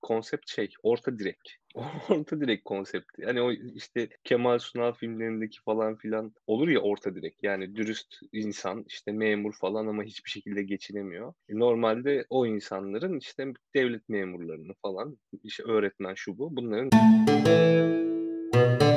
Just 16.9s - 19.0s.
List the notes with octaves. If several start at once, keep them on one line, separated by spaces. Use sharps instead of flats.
A3
D3
E3
B2
D3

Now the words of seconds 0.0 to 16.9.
konsept şey orta direk. orta direk konsepti. Yani o işte Kemal Sunal filmlerindeki falan filan olur ya orta direk. Yani dürüst insan işte memur falan ama hiçbir şekilde geçinemiyor. E normalde o insanların işte devlet memurlarını falan işte öğretmen şu bu bunların